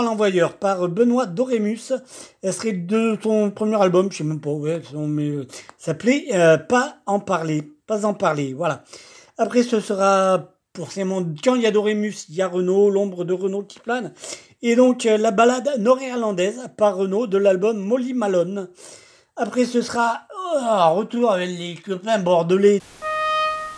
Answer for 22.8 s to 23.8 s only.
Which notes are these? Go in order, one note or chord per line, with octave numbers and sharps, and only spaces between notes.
D#5